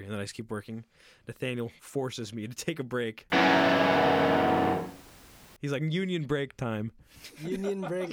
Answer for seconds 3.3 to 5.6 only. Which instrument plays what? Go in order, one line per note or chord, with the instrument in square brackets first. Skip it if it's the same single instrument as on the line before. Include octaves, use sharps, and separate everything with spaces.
[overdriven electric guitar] F#2 E3